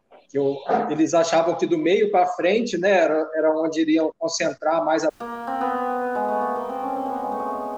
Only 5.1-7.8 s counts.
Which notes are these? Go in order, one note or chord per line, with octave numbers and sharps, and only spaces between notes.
A#3
C4
B3
G#3
A3
A#3
A#3
C4
C#4
C4
A#3 B3
G#3
A3
G#3